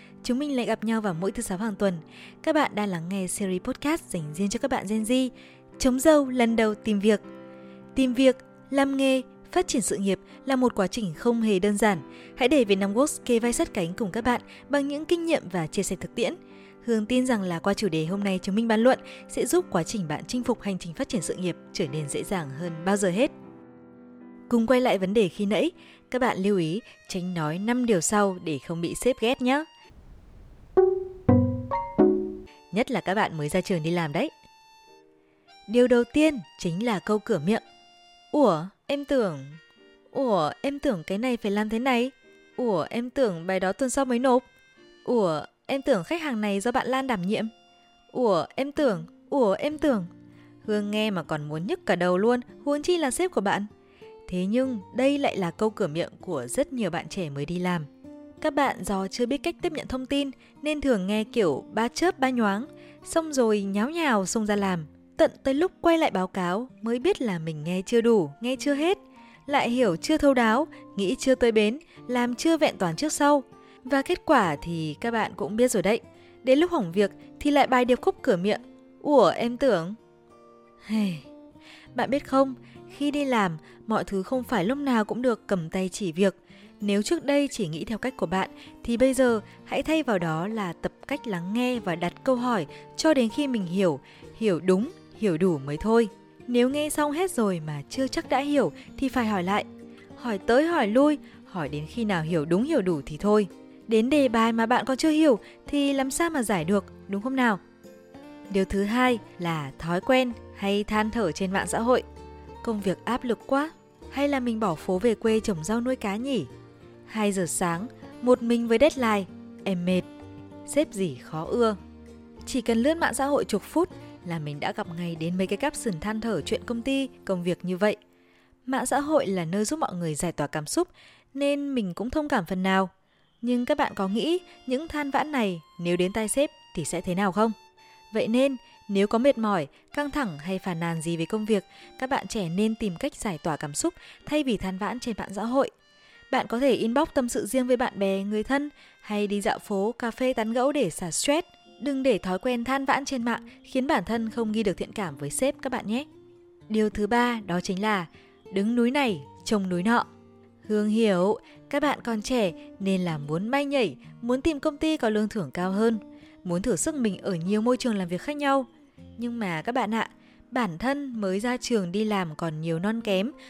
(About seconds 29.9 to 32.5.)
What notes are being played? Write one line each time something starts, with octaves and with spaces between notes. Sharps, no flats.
F#4 G4
G2 A#2 B3 C5 B5
C#5 A#5 C7
G#3 C#4 D#4 F#4